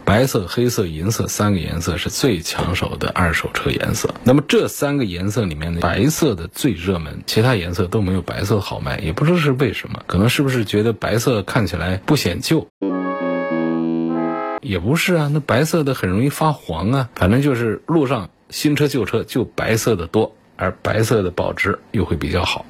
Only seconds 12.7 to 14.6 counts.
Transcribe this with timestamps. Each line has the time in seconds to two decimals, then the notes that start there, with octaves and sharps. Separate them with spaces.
12.82 G2
12.89 F#2 D#4 G#4 C#5
13.20 F2
13.50 E2
14.09 C4 E4 G#4